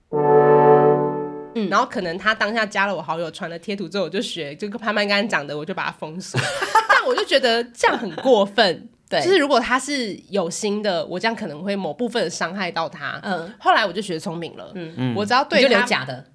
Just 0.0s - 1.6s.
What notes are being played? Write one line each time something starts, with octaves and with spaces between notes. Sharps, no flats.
D3 F#3 B3 A4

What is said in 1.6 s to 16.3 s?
然后可能他当下加了我好友传了贴图之后，我就学，就跟潘潘刚刚讲的，我就把它封锁。但我就觉得这样很过分。对就是如果他是有心的，我这样可能会某部分伤害到他。嗯后来我就学聪明了，嗯，我只要对他留假的。